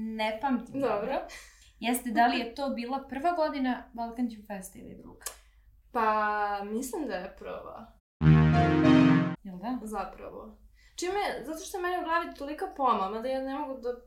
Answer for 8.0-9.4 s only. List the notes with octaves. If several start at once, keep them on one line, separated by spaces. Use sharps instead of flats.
D#2 D#3
F2 D#3 F5
F2 C3 D#3 D#5